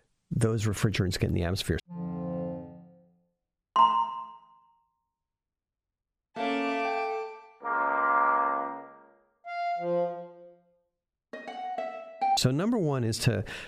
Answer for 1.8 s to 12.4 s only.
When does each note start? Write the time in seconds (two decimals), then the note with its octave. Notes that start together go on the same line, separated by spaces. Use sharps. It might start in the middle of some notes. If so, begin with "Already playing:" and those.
1.88 F2 G#2 D3 F3
3.76 A#5 C6
6.36 A3 A#3 C#4 F5 A5 D6
6.85 G5
7.63 C#2 A#3
9.47 F5
9.78 F3
11.33 D#5
11.47 F#5
11.78 E5
12.21 G5